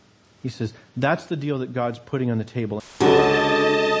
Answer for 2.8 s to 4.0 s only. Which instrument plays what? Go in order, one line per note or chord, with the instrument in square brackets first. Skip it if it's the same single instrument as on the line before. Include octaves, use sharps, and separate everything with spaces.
[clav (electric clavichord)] C#2 F#3 [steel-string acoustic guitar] D3 [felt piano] F#4 G#4 A4 [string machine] D#5 A5